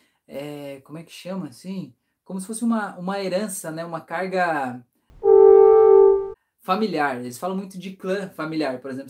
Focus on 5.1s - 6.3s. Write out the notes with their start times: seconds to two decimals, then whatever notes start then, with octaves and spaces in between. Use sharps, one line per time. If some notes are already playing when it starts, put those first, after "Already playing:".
5.25 G4 A4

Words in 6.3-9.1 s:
familiar. Eles falam muito de clã familiar, por exemplo.